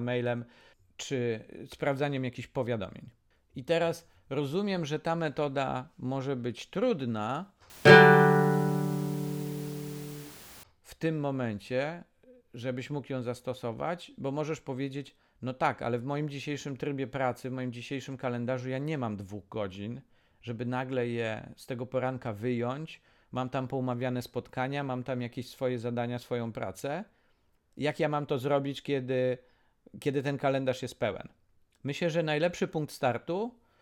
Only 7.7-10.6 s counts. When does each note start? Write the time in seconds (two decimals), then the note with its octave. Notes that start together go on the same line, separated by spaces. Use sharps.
7.85 D3 F#3 G3